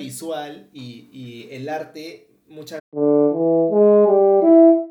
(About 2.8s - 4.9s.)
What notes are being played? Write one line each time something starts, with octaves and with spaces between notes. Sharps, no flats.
D3
E3
G#3
G3
E4